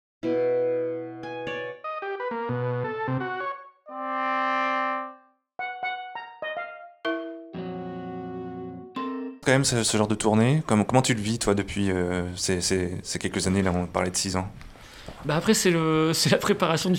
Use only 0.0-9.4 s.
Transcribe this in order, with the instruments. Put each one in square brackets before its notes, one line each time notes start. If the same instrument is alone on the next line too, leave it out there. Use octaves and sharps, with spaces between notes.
[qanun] B2 E4
G#5
C#5 D5
[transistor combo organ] D#5
G4
B4
A#3
B2
A4
C3
F#4
C#5
[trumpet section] C4 D5
[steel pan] F#5
F#5
A#5
D#5
F5
[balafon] E4 A#4 E5
[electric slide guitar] F2 A#2 F#3 [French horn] F#4
[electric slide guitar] C4 A4 A#4 [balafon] C6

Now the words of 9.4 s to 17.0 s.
quand même ce, ce genre de tournée. Comment, comment tu le vis toi depuis euh, ces, ces- ces quelques années là On parlait de 6 ans? Bah après c'est le c'est la préparation du